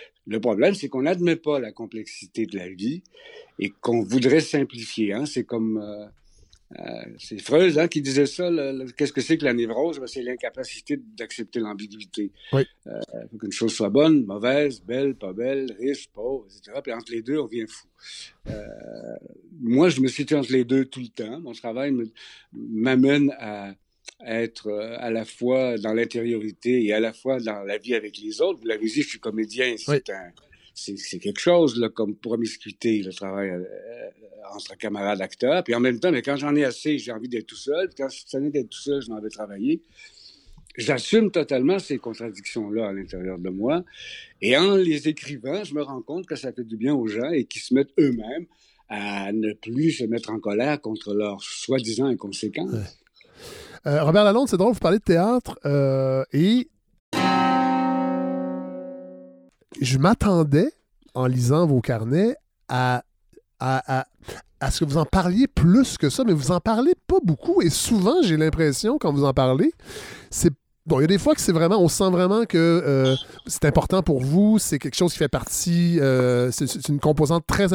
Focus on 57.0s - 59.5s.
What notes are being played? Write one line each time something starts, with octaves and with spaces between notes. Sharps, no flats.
F#3 C4 D#4